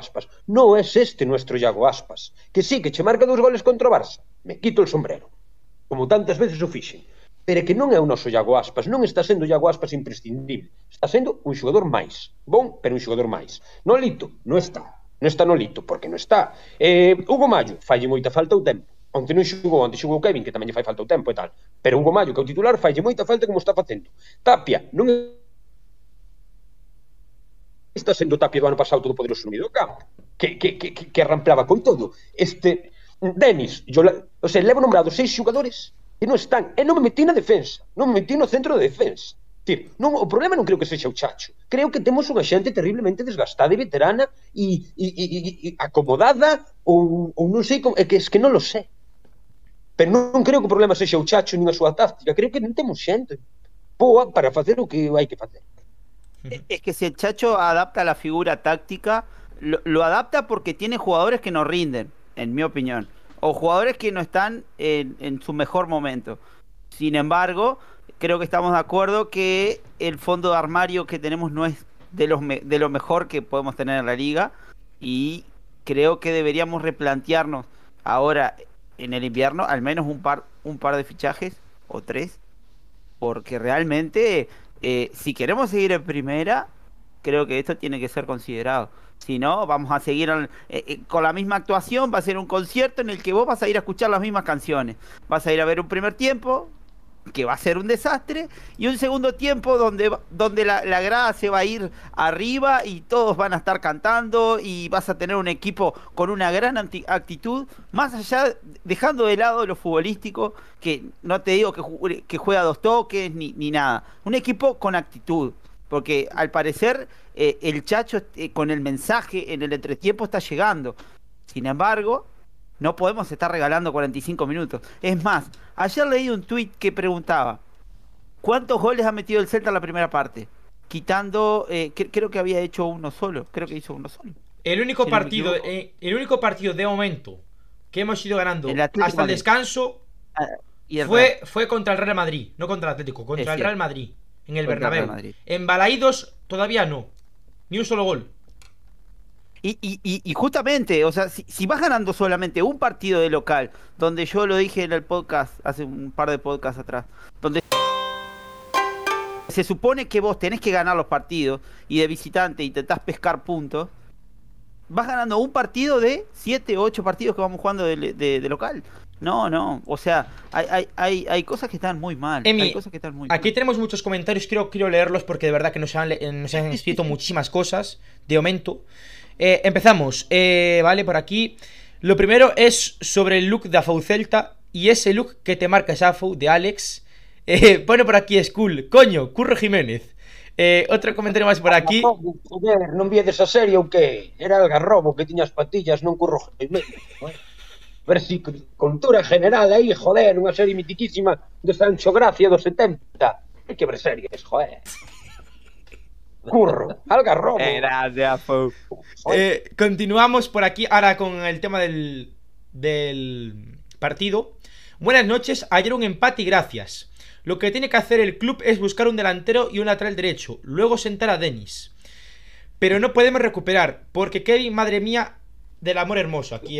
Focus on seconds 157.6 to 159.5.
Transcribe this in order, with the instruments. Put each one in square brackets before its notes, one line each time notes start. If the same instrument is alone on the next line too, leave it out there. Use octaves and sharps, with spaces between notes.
[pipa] G3 [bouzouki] C5
[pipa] G4 G5 C6
G4 A4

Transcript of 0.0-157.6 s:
Aspas, non é es este nuestro Iago Aspas, que sí, que che marca dous goles contra o Barça, me quito o sombrero, como tantas veces o fixen, pero que non é o noso Iago Aspas, non está sendo Iago Aspas imprescindible, está sendo un xogador máis, bon, pero un xogador máis. Nolito, non está, non está Nolito, porque non está. Eh, Hugo Mayo, falle moita falta o tempo. Onte non xugou, onte xugou Kevin, que tamén lle fai falta o tempo e tal. Pero Hugo Mayo, que é o titular, falle moita falta como está facendo. Tapia, non está sendo Tapia do ano pasado todo poderoso no medio do campo. Que, que, que, que arramplaba con todo. Este, Denis, yo, o sea, levo nombrado seis xogadores que non están. E non me metí na defensa, non me metí no centro de defensa. Tir, non, problema non creo que sexa o Chacho. Creo que temos unha xente terriblemente desgastada e veterana e, e, e, acomodada ou, ou non sei como, é que es que non lo sé. Pero non creo que o problema sexa o Chacho nin a súa táctica. Creo que non temos xente para facer o que hai que facer. Es que si el Chacho adapta la figura táctica, lo, lo adapta porque tiene jugadores que no rinden, en mi opinión o jugadores que no están en, en, su mejor momento. Sin embargo, creo que estamos de acuerdo que el fondo de armario que tenemos no es de, los me, de lo mejor que podemos tener en la liga y creo que deberíamos replantearnos ahora en el invierno al menos un par, un par de fichajes o tres, porque realmente eh, si queremos seguir en primera, creo que esto tiene que ser considerado. Si no, vamos a seguir eh, eh, con la misma actuación, va a ser un concierto en el que vos vas a ir a escuchar las mismas canciones. Vas a ir a ver un primer tiempo, que va a ser un desastre, y un segundo tiempo donde, donde la, la, grada se va a ir arriba y todos van a estar cantando y vas a tener un equipo con una gran actitud, más allá, dejando de lado lo futbolístico, que no te digo que, que juega dos toques ni, ni nada, un equipo con actitud porque al parecer eh, el Chacho eh, con el mensaje en el entretiempo está llegando. Sin embargo, no podemos estar regalando 45 minutos. Es más, ayer leí un tweet que preguntaba, ¿cuántos goles ha metido el Celta en la primera parte? Quitando, eh, que, creo que había hecho uno solo, creo que hizo uno solo. El único si partido, no eh, el único partido de momento que hemos ido ganando el hasta el descanso ah, el fue, fue contra el Real Madrid, no contra el Atlético, contra es el Real Madrid en el Bernabéu. En Balaídos todavía no. Ni un solo gol. Y, y, y, justamente, o sea, si, si, vas ganando solamente un partido de local, donde yo lo dije en el podcast, hace un par de podcasts atrás, donde